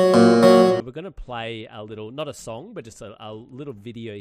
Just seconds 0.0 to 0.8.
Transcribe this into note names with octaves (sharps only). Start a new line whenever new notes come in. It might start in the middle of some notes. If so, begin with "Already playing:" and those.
Already playing: F#3
A#2
F#3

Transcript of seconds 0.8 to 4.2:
we're going to play a little, not a song, but just a, a little video